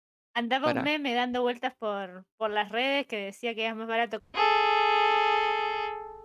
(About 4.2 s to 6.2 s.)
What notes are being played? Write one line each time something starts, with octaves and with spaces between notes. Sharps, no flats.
G#4 A4